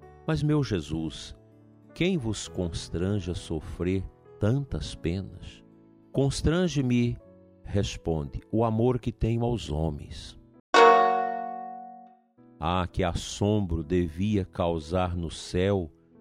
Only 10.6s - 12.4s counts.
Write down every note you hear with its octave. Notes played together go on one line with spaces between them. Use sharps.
F#3 A#3 F#4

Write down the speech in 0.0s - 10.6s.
Mas, meu Jesus, quem vos constrange a sofrer tantas penas? Constrange-me, responde, o amor que tenho aos homens.